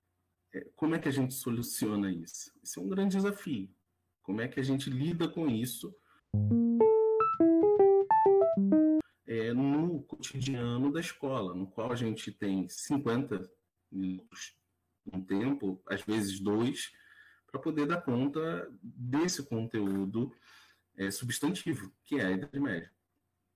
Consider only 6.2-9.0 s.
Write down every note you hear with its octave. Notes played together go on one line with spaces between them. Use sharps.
G#2
A#3
A4
E6
E4
G#4
G4
A5
G4
E5
G3
D#4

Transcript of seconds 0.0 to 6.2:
é, como é que a gente soluciona isso? Isso é um grande desafio. Como é que a gente lida com isso